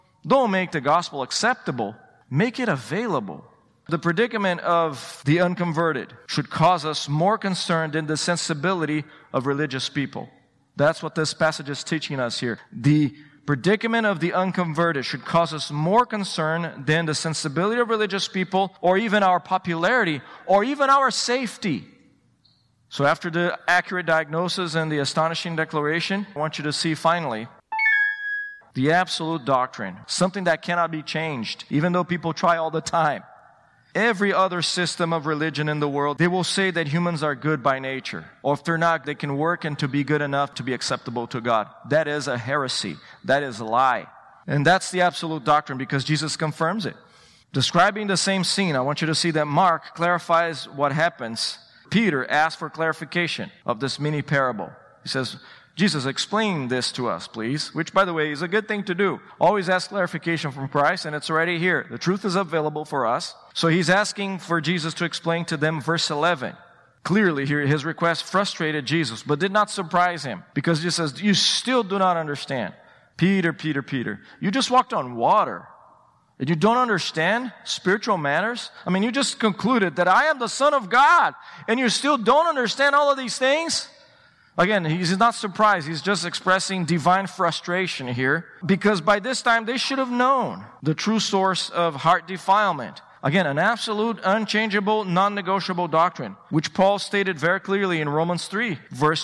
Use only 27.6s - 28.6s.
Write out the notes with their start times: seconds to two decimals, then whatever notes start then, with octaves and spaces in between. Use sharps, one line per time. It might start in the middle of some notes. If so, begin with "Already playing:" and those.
27.72 A5
27.79 C#7
27.85 A6
27.92 G#6